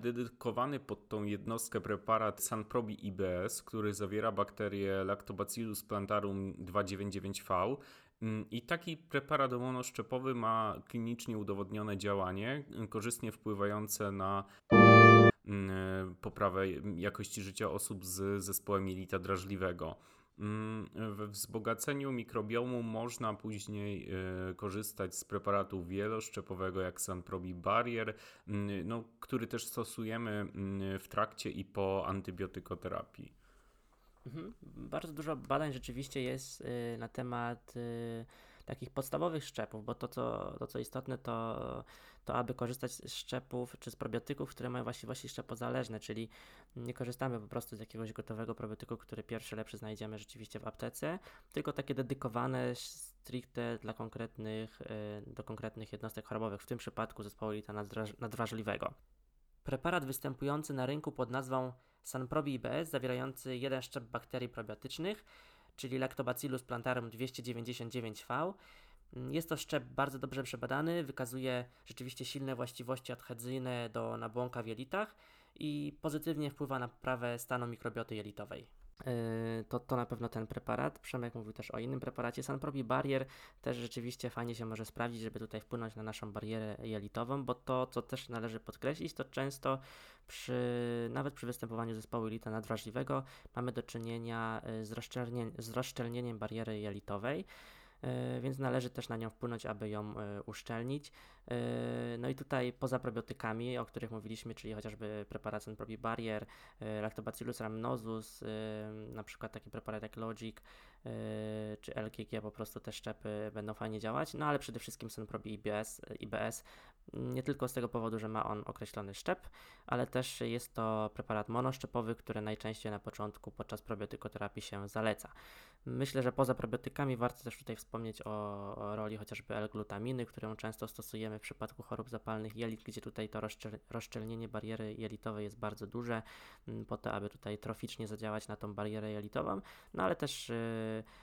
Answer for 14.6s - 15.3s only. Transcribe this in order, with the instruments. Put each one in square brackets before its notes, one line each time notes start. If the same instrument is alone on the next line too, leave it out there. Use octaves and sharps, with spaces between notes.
[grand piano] A2 G3 A#3 F4 A4 [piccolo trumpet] D5